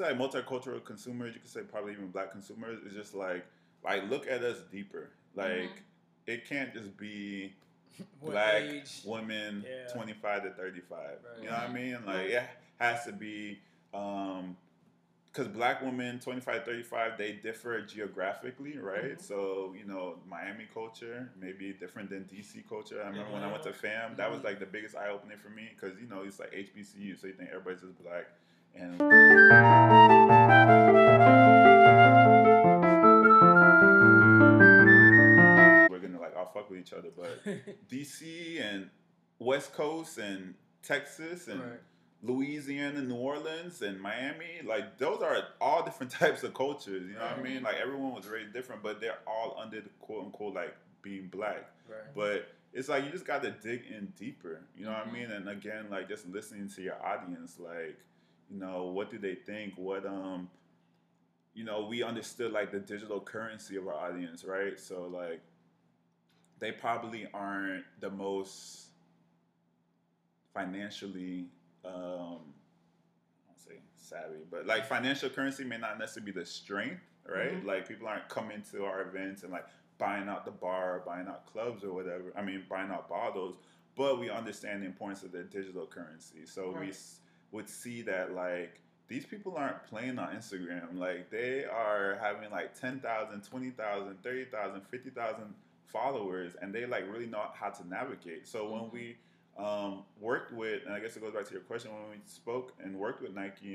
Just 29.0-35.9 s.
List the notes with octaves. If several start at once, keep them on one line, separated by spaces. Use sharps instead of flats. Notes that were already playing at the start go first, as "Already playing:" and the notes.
Already playing: D4
A3 A6
G4
G6
A#2
A#5
E4
A3 A#5
G4 A5
A#2 A5
E4 G5
A3 F5
G4
E5
A#2
F5
C4
A3
G4
A#2
C4
A3
A4
F3
E4
A3 E6
A4 F6
E6
F3
F6
E4
G3
A2
A2
D4
G3 G6
A2
A6
A2
A#6
D4
F3
E4